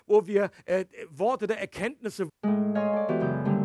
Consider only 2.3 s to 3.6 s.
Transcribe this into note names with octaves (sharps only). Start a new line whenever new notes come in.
A2 G#3
C#5 D#5 F5 G#5 C6
A4 D5
E3 B3 F#4 G4
F#2 C#3 G6
A#2 D3 G3 A3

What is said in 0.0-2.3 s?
wo wir äh, Worte der Erkenntnisse